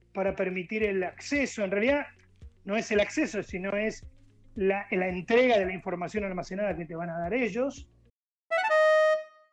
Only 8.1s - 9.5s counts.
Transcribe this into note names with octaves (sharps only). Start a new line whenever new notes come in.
E5
F#5
A5
D#5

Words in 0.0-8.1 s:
para permitir el acceso. En realidad no es el acceso, sino es la, la entrega de la información almacenada que te van a dar ellos,